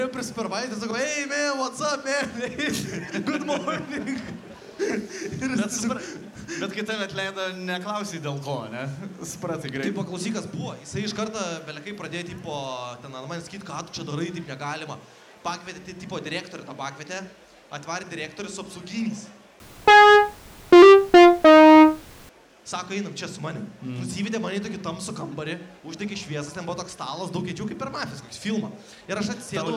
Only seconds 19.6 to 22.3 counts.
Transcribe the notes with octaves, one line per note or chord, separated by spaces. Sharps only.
G#4
F4
G4
F4
D#4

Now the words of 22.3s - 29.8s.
Sako, einam čia su manim. Mm. Nusivedė mane į tokį tamsų kambarį, uždegė šviesas, ten buvo toks stalas, daug kėdžių kaip per mafijos, koks filmą. Ir aš Tau atsisėdau.